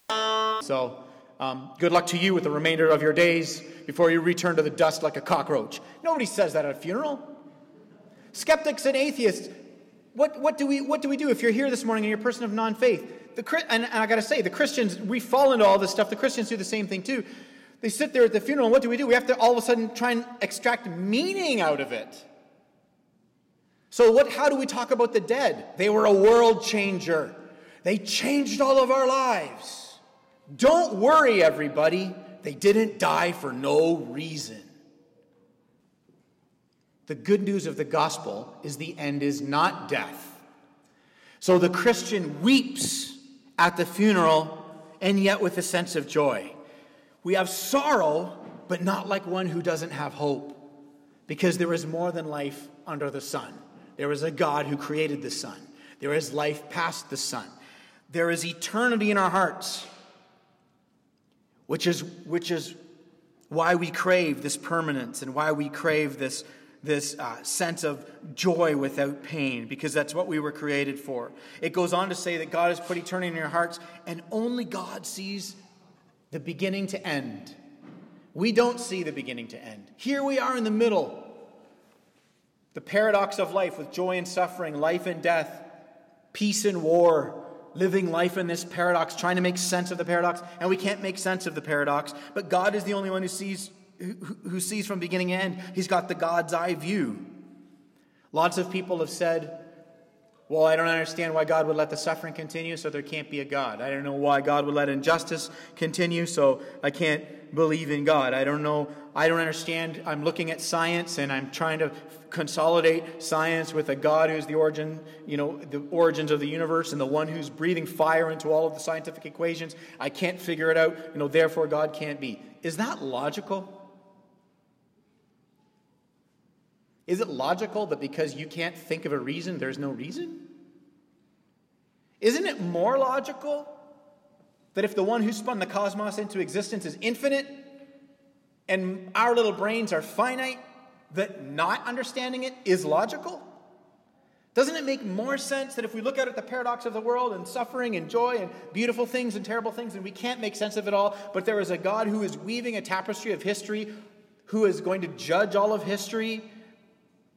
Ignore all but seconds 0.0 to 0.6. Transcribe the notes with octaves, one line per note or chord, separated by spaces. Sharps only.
A3